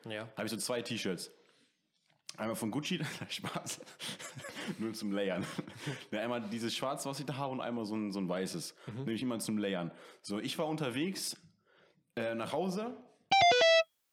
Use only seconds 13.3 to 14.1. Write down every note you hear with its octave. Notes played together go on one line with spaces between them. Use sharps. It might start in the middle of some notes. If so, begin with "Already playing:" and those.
G5
F5
B4
E5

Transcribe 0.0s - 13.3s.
Ja. Habe ich so zwei T-Shirts. Einmal von Gucci, Spaß. Nur zum Layern. Ja, einmal dieses schwarze, was ich da habe, und einmal so ein, so ein weißes. Nehme ich immer zum Layern. So, ich war unterwegs äh, nach Hause